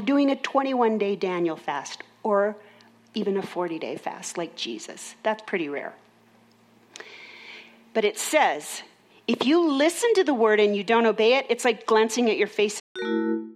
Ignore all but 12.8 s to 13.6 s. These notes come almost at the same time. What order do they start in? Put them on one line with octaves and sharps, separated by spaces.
F#4 A#4 A3 E4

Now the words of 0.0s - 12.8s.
doing a 21 day Daniel fast, or even a 40 day fast like Jesus. That's pretty rare. But it says, if you listen to the word and you don't obey it, it's like glancing at your face